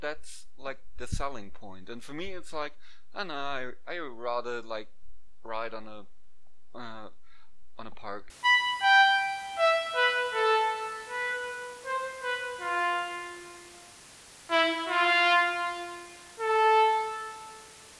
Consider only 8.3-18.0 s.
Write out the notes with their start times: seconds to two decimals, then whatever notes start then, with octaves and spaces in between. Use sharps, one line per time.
8.44 B5
8.82 G5
9.58 E5
9.96 B4
10.34 A4
11.10 B4
11.86 C5
12.23 B4
12.61 F4
14.51 E4
14.89 F4
16.40 A4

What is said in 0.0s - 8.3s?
that's like the selling point, and for me it's like I know, I I rather like ride on a uh, on a park